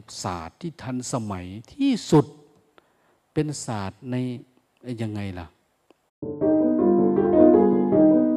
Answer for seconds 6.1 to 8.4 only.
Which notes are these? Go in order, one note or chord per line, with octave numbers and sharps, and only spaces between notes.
D3
D3 D#4 G4
B3
G3 F4
D3
D3 G4
F4
D#4
B3 F4
G3 F4 G#4
D3
D#3 D#4 G4
B3